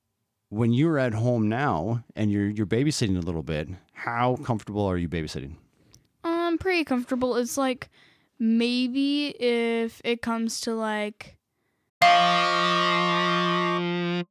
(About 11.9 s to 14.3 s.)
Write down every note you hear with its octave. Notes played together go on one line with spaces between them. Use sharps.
F3 D#5 F5 C#6 D6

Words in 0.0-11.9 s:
when you're at home now and you're you're babysitting a little bit how comfortable are you babysitting? Um, I'm pretty comfortable. It's like maybe if it comes to like